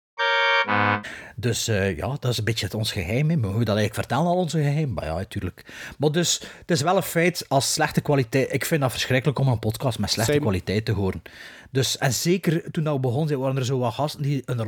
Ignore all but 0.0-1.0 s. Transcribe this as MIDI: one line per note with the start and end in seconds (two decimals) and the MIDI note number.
0.18 0.61 70
0.18 0.61 73
0.18 0.61 86
0.18 0.61 91
0.67 0.94 44
0.67 0.94 59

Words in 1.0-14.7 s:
Dus eh, ja, dat is een beetje het ons geheim. Hè. Mogen we dat eigenlijk vertellen al onze geheim? Maar ja, natuurlijk. Maar dus, het is wel een feit als slechte kwaliteit. Ik vind dat verschrikkelijk om een podcast met slechte kwaliteit te horen. Dus, en zeker toen dat we begonnen, zijn, waren er zo wat gasten die hun